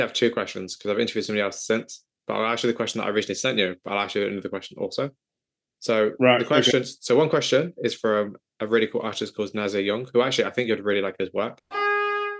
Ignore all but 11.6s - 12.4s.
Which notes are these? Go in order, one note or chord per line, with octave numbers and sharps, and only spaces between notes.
G#4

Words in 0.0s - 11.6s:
have two questions because I've interviewed somebody else since, but I'll ask you the question that I originally sent you, but I'll ask you another question also. So Right, the okay. So one question is from a really cool artist called Nazir Young, who actually I think you'd really like his work.